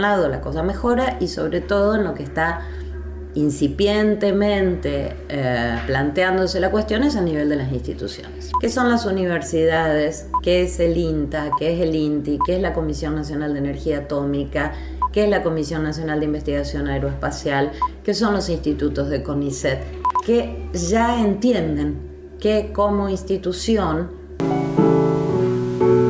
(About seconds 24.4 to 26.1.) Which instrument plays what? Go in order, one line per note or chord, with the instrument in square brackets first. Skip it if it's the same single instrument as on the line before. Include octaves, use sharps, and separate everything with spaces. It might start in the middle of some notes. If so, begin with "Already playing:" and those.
Already playing: [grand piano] C#3 E3 G3
F#5
C#3 E3 G3 A4
B2 F#3
B2 F#3 A4